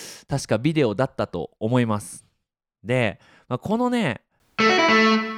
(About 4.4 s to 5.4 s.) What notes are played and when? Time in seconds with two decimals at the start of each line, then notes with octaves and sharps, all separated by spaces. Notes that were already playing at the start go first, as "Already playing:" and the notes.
4.60 A3
4.69 F#4
4.79 E4
4.88 A3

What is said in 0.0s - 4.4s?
確かビデオだったと思います。で、まあこのね、